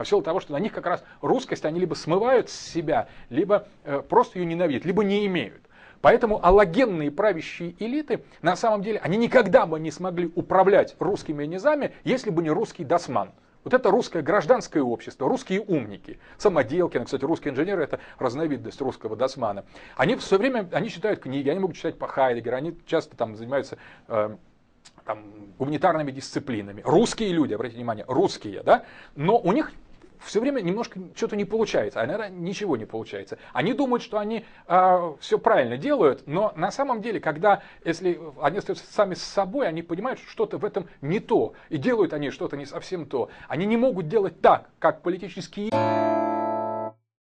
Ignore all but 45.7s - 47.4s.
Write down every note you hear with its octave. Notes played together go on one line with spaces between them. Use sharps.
A2 D4 E4 F4